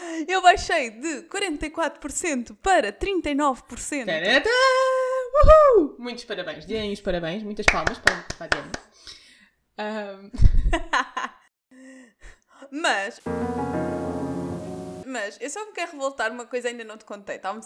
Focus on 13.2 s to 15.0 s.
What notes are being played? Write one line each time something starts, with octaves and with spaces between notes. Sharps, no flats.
F2 A#3
F2 B3
C#3 C#4
F3 D#4
F2
F2
C#3
F3
A1
F#3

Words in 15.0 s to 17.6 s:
mas, eu só me quero revoltar uma coisa ainda não te contei. Estávamos